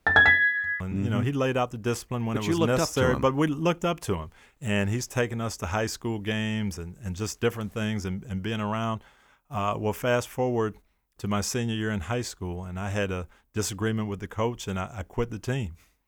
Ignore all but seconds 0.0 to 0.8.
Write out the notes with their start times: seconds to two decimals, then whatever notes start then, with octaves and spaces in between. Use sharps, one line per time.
0.07 A6
0.16 G#6
0.26 B6